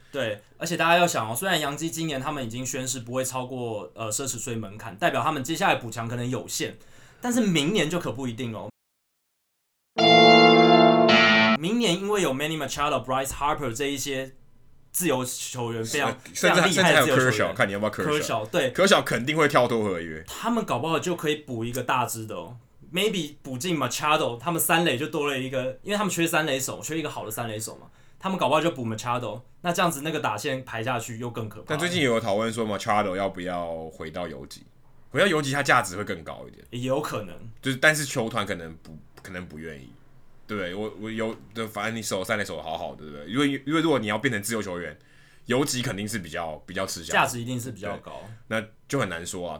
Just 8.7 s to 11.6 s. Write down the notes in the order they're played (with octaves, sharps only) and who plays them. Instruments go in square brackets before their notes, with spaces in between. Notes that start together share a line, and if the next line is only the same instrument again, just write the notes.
[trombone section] A#2 E3 A3 [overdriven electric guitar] F5
[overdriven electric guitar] A2